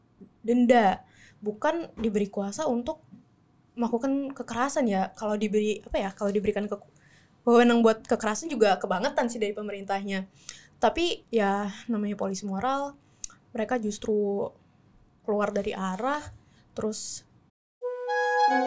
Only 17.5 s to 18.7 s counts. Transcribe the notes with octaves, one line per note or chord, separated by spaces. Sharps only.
B4
G#5
C4 F#5